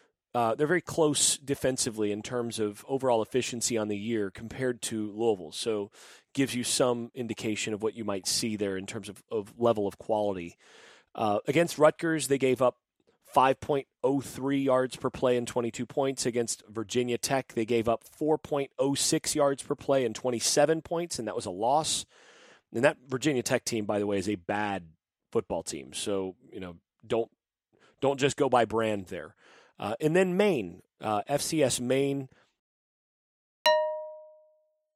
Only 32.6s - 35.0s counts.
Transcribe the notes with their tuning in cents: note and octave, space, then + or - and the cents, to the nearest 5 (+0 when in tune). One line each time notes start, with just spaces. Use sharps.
D#5 -15 A#5 +40